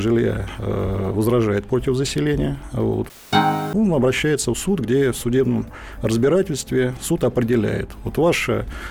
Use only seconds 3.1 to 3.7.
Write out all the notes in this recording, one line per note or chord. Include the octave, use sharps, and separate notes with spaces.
D#3 G#3 C4 D#4 F#5